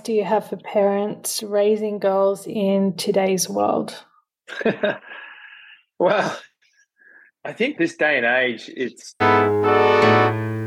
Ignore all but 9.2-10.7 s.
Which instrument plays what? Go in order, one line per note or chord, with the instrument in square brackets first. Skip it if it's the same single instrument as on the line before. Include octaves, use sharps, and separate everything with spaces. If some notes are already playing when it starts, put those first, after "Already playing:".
Already playing: [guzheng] G#2 G#3 [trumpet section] B3 E4 A4
[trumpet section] B3 D#4 F#4 A4 D5
[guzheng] A2 A3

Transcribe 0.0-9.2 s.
do you have for parents raising girls in today's world? well, I think this day and age, it's